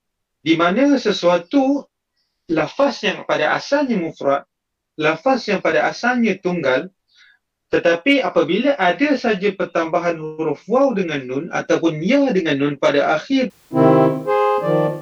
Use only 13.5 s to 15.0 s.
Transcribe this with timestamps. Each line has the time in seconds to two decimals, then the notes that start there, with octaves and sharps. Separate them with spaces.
13.73 C3 D#3 C4 E4
14.27 G#4 C5
14.62 D#3 F3 D5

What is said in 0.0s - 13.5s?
di mana sesuatu lafaz yang pada asalnya mufrad, lafaz yang pada asalnya tunggal, tetapi apabila ada saja pertambahan huruf waw dengan nun ataupun ya dengan nun pada akhir